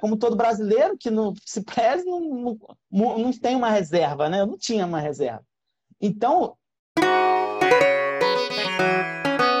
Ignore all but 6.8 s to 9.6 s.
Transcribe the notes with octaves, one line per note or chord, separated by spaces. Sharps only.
E4
G#2 F#4
C#3 F#4
B4
C#5
F#3 B4
B3
B3
G#3
F#3
E3 F#3
C#4
B3 C#4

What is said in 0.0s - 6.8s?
como todo brasileiro que não se preze, não, não, não tem uma reserva, né? Eu não tinha uma reserva. Então,